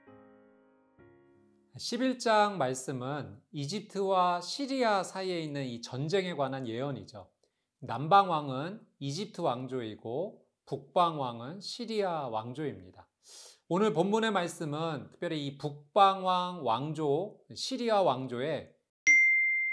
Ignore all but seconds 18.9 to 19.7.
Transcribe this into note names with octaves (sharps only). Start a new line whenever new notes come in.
C7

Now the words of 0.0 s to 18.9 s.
11장 말씀은 이집트와 시리아 사이에 있는 이 전쟁에 관한 예언이죠. 남방 왕은 이집트 왕조이고 북방 왕은 시리아 왕조입니다. 오늘 본문의 말씀은 특별히 이 북방 왕 왕조, 시리아 왕조의